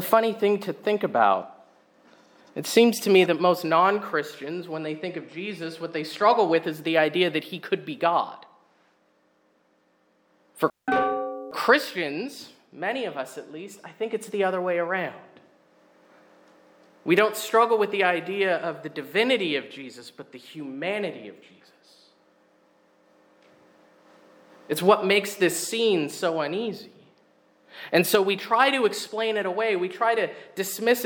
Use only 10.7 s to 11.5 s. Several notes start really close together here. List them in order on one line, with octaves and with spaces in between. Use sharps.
C#4 G#4 C5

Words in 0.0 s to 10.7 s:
a funny thing to think about It seems to me that most non Christians, when they think of Jesus, what they struggle with is the idea that he could be God. For